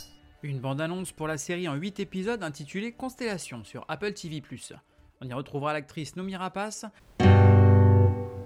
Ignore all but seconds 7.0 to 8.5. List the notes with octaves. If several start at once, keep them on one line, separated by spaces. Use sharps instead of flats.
G2 B2